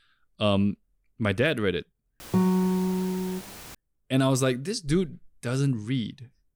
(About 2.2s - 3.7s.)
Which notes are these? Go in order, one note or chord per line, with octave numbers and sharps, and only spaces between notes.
F#3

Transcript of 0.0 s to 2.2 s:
Um my dad read it